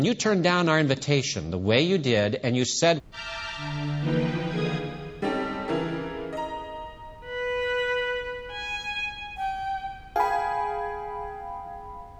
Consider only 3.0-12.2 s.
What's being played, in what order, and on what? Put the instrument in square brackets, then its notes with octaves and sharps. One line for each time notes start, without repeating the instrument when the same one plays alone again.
[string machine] E5 A5 A#5 D6 F6 G6
D3
E3 F3 A#3 D#4 B4 G5
D#2 D3 F4 G#4 D#6 G#6
[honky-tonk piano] G3 C4 C#4 D#4 G4 A4
C#3 E3 E4 G#4 A#4
D#5 A#5
[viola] B4
G#5
[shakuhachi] G5
[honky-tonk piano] G#4 G#5 [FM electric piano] F5 B5 [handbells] G5